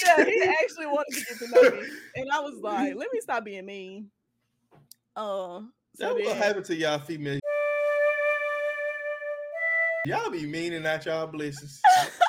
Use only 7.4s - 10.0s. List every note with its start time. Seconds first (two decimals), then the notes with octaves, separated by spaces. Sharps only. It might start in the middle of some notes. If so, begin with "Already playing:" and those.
7.44 D5
9.53 E5